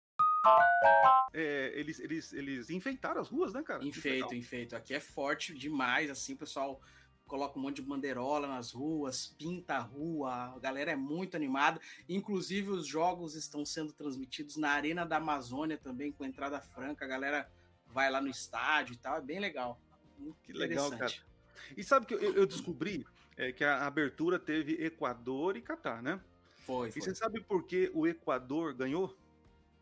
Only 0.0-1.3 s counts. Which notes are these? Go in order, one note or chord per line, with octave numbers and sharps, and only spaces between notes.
D#6
E5 A5 C6 D6 E6
F5 F#6
C#5 E5 G#5 A#5 G6
G5 C6 E6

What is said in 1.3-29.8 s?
é, eles, eles, eles enfeitaram as ruas, né, cara? Enfeito, enfeito. Aqui é forte demais, assim, o pessoal coloca um monte de bandeirola nas ruas, pinta a rua, a galera é muito animada. Inclusive, os jogos estão sendo transmitidos na Arena da Amazônia também, com entrada franca. A galera vai lá no estádio e tal, é bem legal. Muito que legal, cara. E sabe que eu, eu descobri é, que a abertura teve Equador e Catar, né? Foi. E foi. você sabe por que o Equador ganhou?